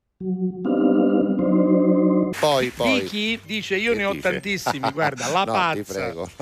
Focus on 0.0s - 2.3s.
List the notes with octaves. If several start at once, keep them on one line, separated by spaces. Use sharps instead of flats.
F#3
G3 B3 C4 D4 D#4 F5
F#3 D4 D#4 C5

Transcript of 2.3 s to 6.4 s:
Poi, poi. Vicky dice io Che ne ho dice? tantissimi, guarda, la No, pazza,